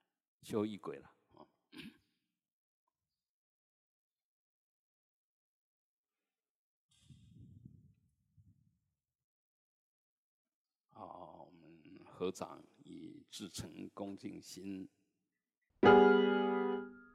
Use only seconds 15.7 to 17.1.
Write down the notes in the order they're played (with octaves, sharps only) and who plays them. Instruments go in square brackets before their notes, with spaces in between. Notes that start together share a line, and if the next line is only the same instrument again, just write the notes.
[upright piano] G3 B3 G#4 F6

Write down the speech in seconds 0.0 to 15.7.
修一鬼了。好，我们合掌以至诚恭敬心，